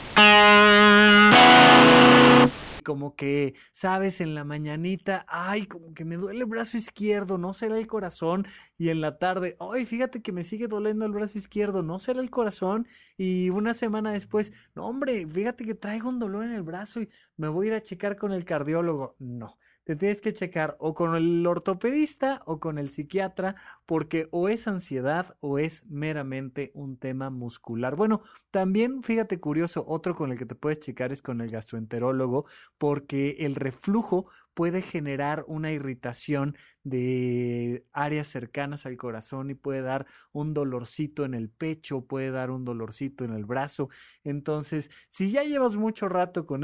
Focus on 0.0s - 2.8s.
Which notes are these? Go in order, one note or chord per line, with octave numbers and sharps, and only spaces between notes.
G#3
C#3 B3 E4 G#4 F#5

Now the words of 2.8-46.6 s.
como que sabes en la mañanita, ay, como que me duele el brazo izquierdo, no será el corazón. Y en la tarde, ay, fíjate que me sigue doliendo el brazo izquierdo, no será el corazón. Y una semana después, no hombre, fíjate que traigo un dolor en el brazo y me voy a ir a checar con el cardiólogo. No, te tienes que checar o con el ortopedista o con el psiquiatra porque o es ansiedad o es meramente un tema muscular. Bueno, también fíjate curioso, otro con el que te puedes checar es con el gastroenterólogo porque el reflujo puede generar una irritación de áreas cercanas al corazón y puede dar un dolorcito en el pecho, puede dar un dolorcito en el brazo. Entonces, si ya llevas mucho rato con